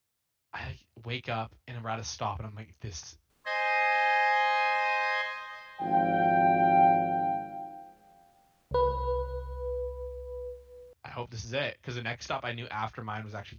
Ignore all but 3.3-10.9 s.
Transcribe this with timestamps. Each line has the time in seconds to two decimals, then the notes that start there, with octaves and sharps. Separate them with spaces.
3.46 C5 D#5 G#5
5.81 G#1 F3 F5 G5
8.71 C2 B4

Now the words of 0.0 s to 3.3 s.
I wake up and we're at a stop and I'm like, this.